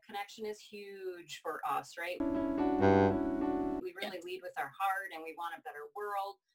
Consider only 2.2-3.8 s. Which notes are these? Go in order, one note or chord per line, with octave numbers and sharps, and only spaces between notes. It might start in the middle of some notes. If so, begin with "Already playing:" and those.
Already playing: C#4 D4 E4
C#4 E4
D4 F#4
G2 D4 F#4
C#4 E4
D4 F#4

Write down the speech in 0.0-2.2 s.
Connection is huge for us, right?